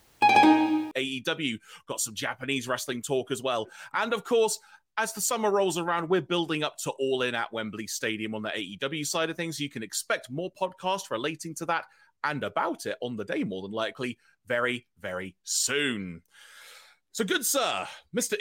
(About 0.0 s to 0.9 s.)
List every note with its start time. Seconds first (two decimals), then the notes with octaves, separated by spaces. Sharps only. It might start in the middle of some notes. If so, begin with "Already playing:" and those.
0.22 G#5
0.29 G5
0.36 G#5
0.43 D#4